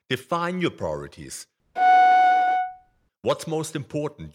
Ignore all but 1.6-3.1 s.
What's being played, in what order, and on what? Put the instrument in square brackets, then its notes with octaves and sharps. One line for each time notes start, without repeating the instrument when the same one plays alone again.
[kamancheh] F#5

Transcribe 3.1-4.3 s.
What's most important?